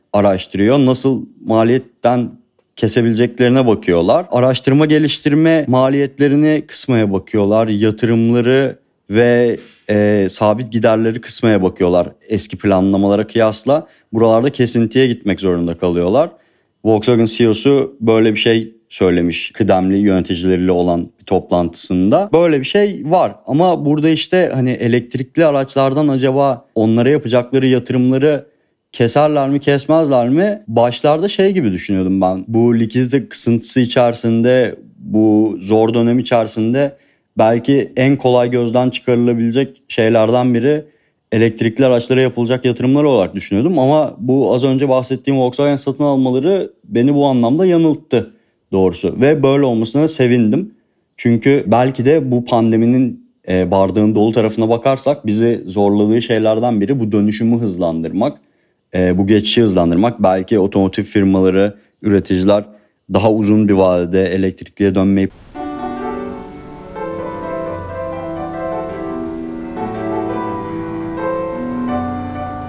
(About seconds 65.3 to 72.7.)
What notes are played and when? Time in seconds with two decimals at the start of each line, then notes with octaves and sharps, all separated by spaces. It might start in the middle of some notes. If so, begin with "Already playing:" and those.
65.55 D3 D4 F#4
65.73 E2
65.78 D4 F#4
65.91 E2
65.96 G4
66.01 F#4 A4
66.08 F#3
66.26 G2
66.43 D3
66.60 D3
66.78 F#3
66.96 E3 A4 C5
67.13 G2
67.19 B4 D5
67.31 G2
67.43 C5 E5
67.48 E3
67.66 F#2 B4 D5
67.83 F#2
67.89 C5 E5
68.00 E3
68.12 E5 G5
68.18 E3
68.36 G2 D5 F#5
68.53 F#3 C5 E5
68.72 F#3 F#4 A4
68.89 G2 E4 G4
69.07 E2
69.24 E2
69.42 F#3
69.60 F#3
69.76 A2 F#4 A4
69.94 F#3 E4 G4
70.12 F#3 F#4 A4
70.29 A2 G4 B4
70.47 G2
70.65 E3
70.82 E3
71.00 G2
71.17 F#3 A4 C5
71.35 F#3
71.52 B2
71.71 E2
71.88 F#2 D5 F#5
72.06 D3
72.23 D3
72.35 D5 F#5
72.41 D3